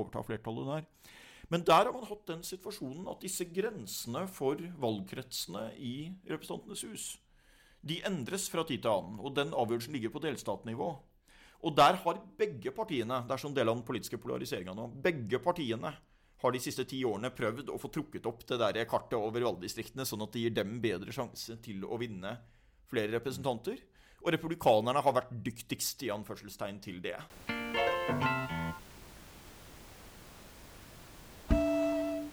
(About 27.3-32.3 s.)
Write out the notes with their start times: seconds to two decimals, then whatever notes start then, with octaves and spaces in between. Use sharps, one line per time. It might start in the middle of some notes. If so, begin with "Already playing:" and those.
27.49 A#3 D4
27.74 F4 A4 A#4 C#5 F5
27.87 C5 C6
28.08 G1
28.21 C3 E5 A5 C6 F6
28.49 E2 B3
31.50 D4 E5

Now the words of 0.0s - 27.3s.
overta flertallet der. Men der har man hatt den situasjonen at disse grensene for valgkretsene i Representantenes hus de endres fra tid til annen. Og den avgjørelsen ligger på delstatnivå. Og der har begge partiene det er sånn del av den politiske polariseringa nå, begge partiene har de siste ti årene prøvd å få trukket opp det der kartet over valgdistriktene, sånn at det gir dem bedre sjanse til å vinne flere representanter. Og republikanerne har vært dyktigst i anførselstegn til det.